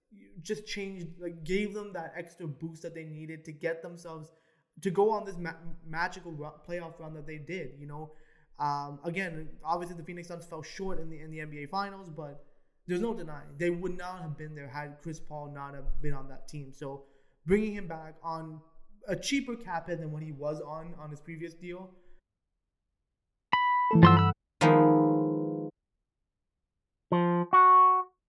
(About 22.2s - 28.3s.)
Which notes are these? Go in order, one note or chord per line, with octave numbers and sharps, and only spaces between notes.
B5
E3 A3 A4
G2 F3 F#5 C6 E6
B5 E6
D#3 F3 G#3 A#3 B3 E4
F3
F#4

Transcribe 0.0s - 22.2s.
just changed, like gave them that extra boost that they needed to get themselves to go on this ma- magical run, playoff run that they did. You know, um, again, obviously the Phoenix Suns fell short in the in the NBA Finals, but there's no denying they would not have been there had Chris Paul not have been on that team. So bringing him back on a cheaper cap hit than what he was on on his previous deal